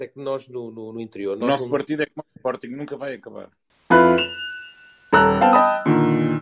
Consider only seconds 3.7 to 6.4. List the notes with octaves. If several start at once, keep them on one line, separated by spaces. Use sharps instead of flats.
F2 E4 F4 B4 B5 F#6
E7 F7
D#1 A4 A#5 E6 F#6
B3 C4 F5 G5 A5
D#5 G5 A5 B5 D#6
A#2 D3 D#3